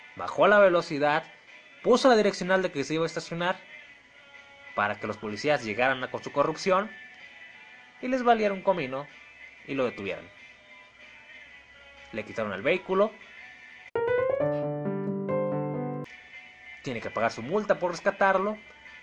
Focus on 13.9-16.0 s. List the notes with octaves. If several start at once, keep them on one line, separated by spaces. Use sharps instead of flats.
A#4
B4
C5
C#5
D3 D5
D3
G3
G3
D3 C5
D3
B3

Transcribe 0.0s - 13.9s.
Bajó la velocidad, puso la direccional de que se iba a estacionar para que los policías llegaran con su corrupción y les valiera un comino y lo detuvieran. Le quitaron el vehículo,